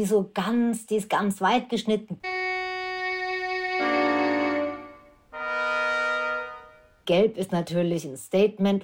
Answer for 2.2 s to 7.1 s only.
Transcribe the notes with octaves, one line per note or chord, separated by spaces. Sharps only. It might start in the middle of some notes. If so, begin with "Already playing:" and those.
F#4
G#2 A#3 D4
B3 A#4 B4 D#5